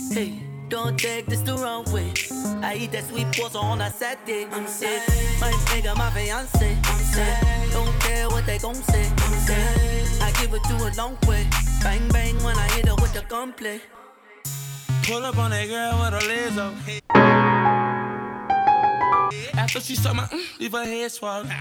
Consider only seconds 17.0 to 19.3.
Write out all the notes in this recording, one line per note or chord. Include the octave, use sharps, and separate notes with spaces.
A#5
B2 G#3 C#4 A5
A#5
A#5
G#5
G5
G#5
G#5
B5
D6